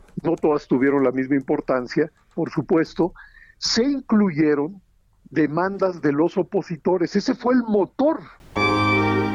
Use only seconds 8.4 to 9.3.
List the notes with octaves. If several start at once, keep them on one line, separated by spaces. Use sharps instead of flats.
G#2 C4 G4 D6
A#4